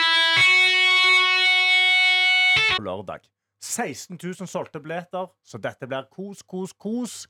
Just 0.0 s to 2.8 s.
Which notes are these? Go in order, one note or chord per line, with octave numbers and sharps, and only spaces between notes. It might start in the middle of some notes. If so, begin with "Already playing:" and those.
Already playing: E4
F#4
A4